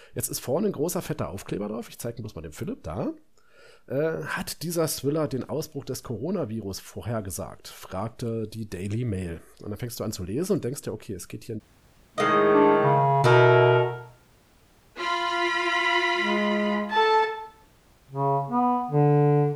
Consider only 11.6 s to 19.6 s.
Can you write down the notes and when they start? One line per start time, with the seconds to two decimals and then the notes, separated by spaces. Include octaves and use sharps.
12.18 A2 D#3 G#3 D#5
12.53 D4
12.82 C#3
13.24 B2 D#4 E4 A4 A#4
14.99 F4 B5
16.17 G#3
16.90 A4 A5
18.11 C#3
18.50 B3
18.91 D3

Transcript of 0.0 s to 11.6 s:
Jetzt ist vorne ein großer fetter Aufkleber drauf. Ich zeige bloß mal dem Philipp da. Äh, hat dieser Thriller den Ausbruch des Coronavirus vorhergesagt? fragte die Daily Mail. Und dann fängst du an zu lesen und denkst ja, okay, es geht hier in